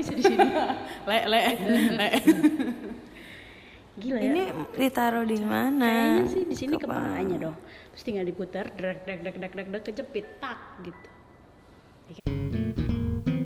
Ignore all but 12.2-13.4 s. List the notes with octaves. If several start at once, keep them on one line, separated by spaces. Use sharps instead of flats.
G1 C#3
F2 A#2 A3
A1 D2 A#2 D#3
E1 D#2 G#2 A#3
D#3 F3 B3 C4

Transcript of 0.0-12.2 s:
bisa di sini. le, le, le. Gila ya. Ini ditaruh di mana? Kayaknya sih di sini Kepala. kepalanya dong. Terus tinggal diputar, drag drag drag drag drag kejepit tak gitu. Ya